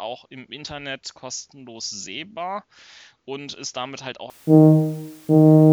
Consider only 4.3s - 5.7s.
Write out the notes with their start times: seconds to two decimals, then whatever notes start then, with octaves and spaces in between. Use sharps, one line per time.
4.48 D#3
5.29 D#3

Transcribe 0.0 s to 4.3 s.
auch im Internet kostenlos sehbar und ist damit halt auch